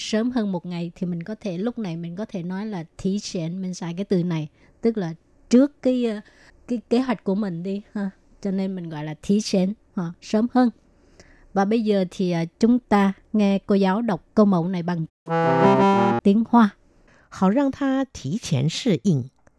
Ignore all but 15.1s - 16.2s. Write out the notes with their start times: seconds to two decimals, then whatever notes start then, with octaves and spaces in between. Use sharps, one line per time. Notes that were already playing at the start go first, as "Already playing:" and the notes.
15.28 E3
15.45 C3
15.62 G3
15.77 G3
15.94 A#2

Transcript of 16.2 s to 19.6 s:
tiếng Hoa. Hào rằng ta thí chén sự in.